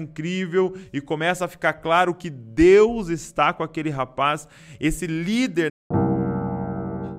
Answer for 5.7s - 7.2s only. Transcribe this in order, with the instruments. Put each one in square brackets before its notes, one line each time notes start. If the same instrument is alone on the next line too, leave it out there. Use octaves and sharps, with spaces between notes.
[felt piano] F#1 C2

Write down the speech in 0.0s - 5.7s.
incrível, e começa a ficar claro que Deus está com aquele rapaz, esse líder